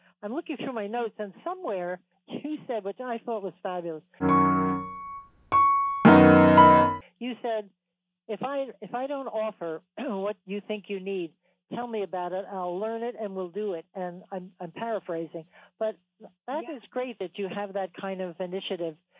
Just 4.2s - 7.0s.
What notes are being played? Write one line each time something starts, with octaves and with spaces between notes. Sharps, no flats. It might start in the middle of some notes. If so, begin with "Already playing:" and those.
Already playing: F#2 D#3 F#3 C#4
C#6
C#6
F#2 D#3 B3 D#4
B5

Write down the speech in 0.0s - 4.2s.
I'm looking through my notes and somewhere you said, which I thought was fabulous.